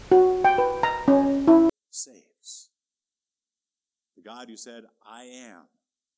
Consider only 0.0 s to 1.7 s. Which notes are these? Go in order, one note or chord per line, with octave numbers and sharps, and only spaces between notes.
F#4
G5
B4
A#5
C#4
E4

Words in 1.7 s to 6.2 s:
saves. The God who said, I am,